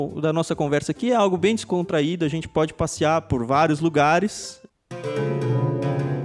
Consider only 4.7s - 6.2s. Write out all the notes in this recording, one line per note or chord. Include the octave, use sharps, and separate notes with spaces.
F3
D3
C#3 F3 G#3
F#3 A3
B2 D3 F#3
C#3 F3
C#3
F2 C#3
B2
F#2
B3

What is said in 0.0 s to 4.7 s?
da nossa conversa aqui é algo bem descontraído, a gente pode passear por vários lugares